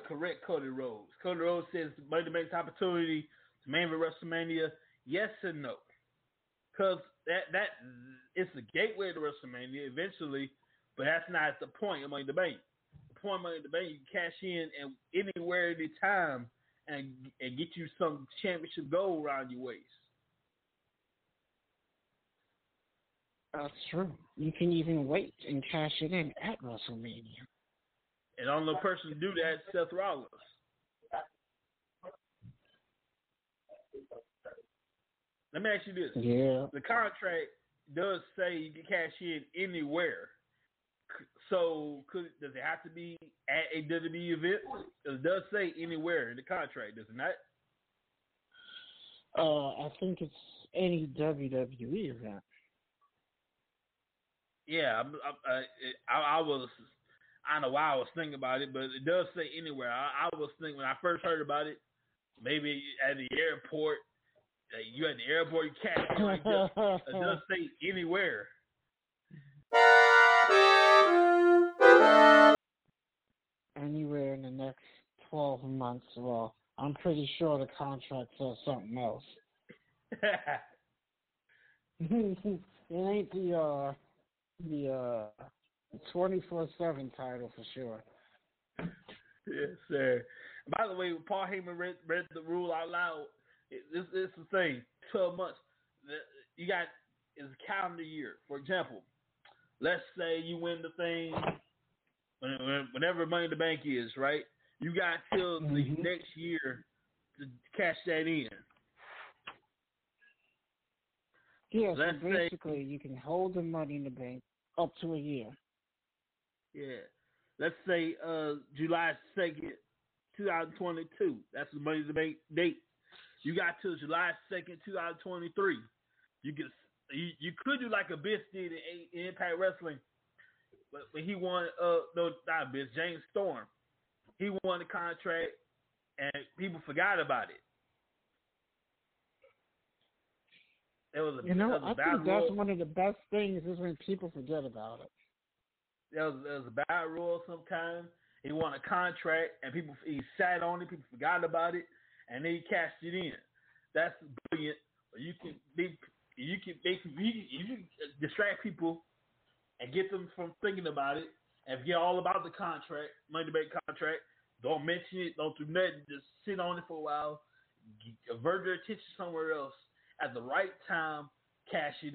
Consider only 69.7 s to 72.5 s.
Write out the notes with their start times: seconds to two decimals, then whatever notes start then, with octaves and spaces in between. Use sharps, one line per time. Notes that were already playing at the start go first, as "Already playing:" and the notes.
69.74 A#4 D5 F5 F#5 A#5 B5
70.50 G4 A4 C#5 D#5 D6 E6
71.06 F4
71.81 F4 G4 G#4 B4 C5 G5
72.00 A3 D4 A4 D#5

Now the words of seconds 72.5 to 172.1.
Anywhere in the next 12 months. Well, I'm pretty sure the contract says something else. it ain't the uh the uh twenty four seven title for sure. Yes, sir. By the way, Paul Heyman read, read the rule out loud. It, this, this is the thing. Twelve months. You got is a calendar year. For example, let's say you win the thing when- when- whenever Money in the Bank is, right? You got till Mhm. the next year to cash that in. Yeah, so Let's say- basically you can hold the money in the bank up to a year. Yeah. Let's say uh July second, two thousand twenty two. That's the money make date. You got till July second, two thousand twenty three. You can you, you could do like a Biss did in, Impact Wrestling, but when he won uh no not Biss James Storm, he won the contract and people forgot about it. It was a, You know, it was a I think that's one of the best things is when people forget about it. There was, was a bad rule sometime. He won a contract and people he sat on it, people forgot about it, and then he cashed it in. That's brilliant. You can be you can make you, can distract people and get them from thinking about it and forget all about the contract, money make contract. Don't mention it, don't do nothing, just sit on it for a while, avert their attention somewhere else at the right time, cash it